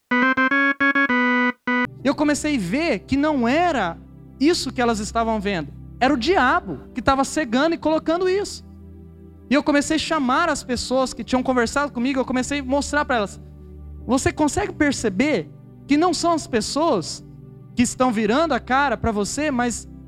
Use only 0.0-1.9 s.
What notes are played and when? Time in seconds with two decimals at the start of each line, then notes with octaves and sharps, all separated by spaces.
0.11 B3
0.22 C4
0.37 C4
0.51 C#4
0.81 C#4
0.95 C#4
1.09 B3
1.67 B3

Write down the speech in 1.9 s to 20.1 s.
Eu comecei a ver que não era isso que elas estavam vendo. Era o diabo que estava cegando e colocando isso. E eu comecei a chamar as pessoas que tinham conversado comigo, eu comecei a mostrar para elas. Você consegue perceber que não são as pessoas que estão virando a cara para você, mas